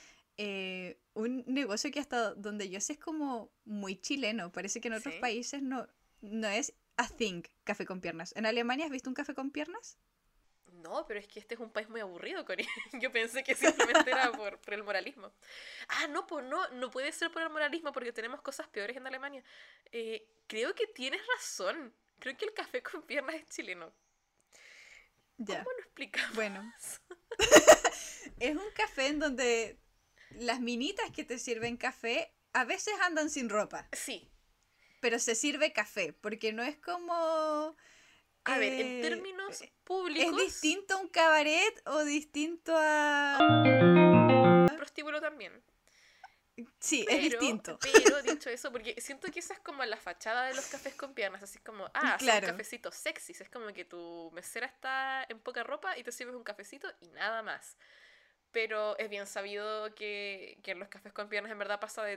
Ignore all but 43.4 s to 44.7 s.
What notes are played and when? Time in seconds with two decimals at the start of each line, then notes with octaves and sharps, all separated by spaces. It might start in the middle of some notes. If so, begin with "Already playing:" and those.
Already playing: D#4 F5
43.49 A#2
43.65 C4
43.81 F3
43.96 D#4
44.13 A#2
44.29 C4
44.44 F3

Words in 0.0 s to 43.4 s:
Eh, un negocio que hasta donde yo sé es como muy chileno. Parece que en otros Sí. países no, no es a thing café con piernas. ¿En Alemania has visto un café con piernas? No, pero es que este es un país muy aburrido, Connie. Yo pensé que simplemente era por, por el moralismo. Ah, no, pues no, no puede ser por el moralismo porque tenemos cosas peores en Alemania. Eh, creo que tienes razón. Creo que el café con piernas es chileno. Ya. ¿Cómo lo explicamos? Bueno. es un café en donde las minitas que te sirven café a veces andan sin ropa, Sí. pero se sirve café, porque no es como... A ver, eh, en términos Es públicos, distinto a un cabaret o distinto a a...